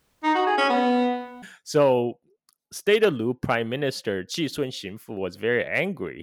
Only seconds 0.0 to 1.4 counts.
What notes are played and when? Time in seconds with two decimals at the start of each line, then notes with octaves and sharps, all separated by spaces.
0.23 D#4
0.35 F#4
0.46 G#4
0.58 C#4
0.70 B3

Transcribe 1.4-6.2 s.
So State of Lu Prime Minister Ji Sun Xinfu was very angry.